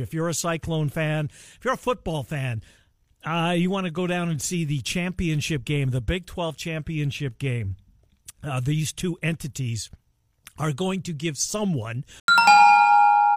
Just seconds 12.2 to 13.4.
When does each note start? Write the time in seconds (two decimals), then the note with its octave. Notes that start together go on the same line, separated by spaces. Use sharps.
12.28 F6
12.38 A#5
12.47 G#5